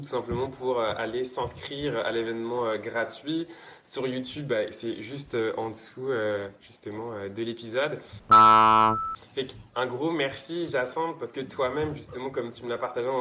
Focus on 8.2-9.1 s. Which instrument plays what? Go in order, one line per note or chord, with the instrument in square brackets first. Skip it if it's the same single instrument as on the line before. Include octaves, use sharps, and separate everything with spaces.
[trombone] A2 [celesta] E6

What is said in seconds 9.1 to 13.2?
Fait un gros merci Jacinthe parce que toi-même justement, comme tu me l'as partagé en